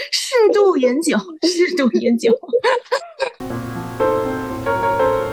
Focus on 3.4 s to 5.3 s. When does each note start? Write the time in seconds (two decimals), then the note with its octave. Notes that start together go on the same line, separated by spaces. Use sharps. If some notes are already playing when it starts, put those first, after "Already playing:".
Already playing: A#2 C4 F#4
3.50 A#2
3.75 F3
4.00 D#4 A4 C5
4.25 C4
4.50 A2
4.66 A#4 C#5
4.75 F#3
4.83 A#4 C#5
4.99 C#4 A4 C5